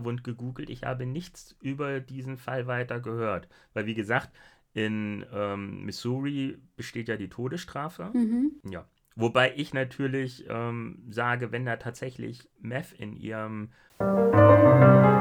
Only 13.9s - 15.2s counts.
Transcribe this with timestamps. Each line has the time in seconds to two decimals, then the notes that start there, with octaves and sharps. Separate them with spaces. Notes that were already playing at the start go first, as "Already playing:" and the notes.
14.00 G3
14.17 A#3
14.33 G#2 D5
14.49 D4 C5
14.65 C3
14.81 G3
15.03 G#4